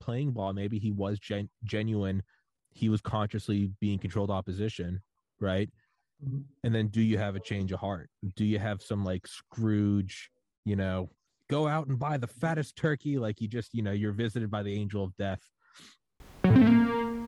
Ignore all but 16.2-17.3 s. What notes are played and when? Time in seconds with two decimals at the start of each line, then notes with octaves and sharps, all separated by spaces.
16.44 F#3
16.50 A2
16.56 C4
16.61 A3
16.67 A#3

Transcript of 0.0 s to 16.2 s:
playing ball maybe he was gen- genuine he was consciously being controlled opposition right mm-hmm. and then do you have a change of heart do you have some like scrooge you know go out and buy the fattest turkey like you just you know you're visited by the angel of death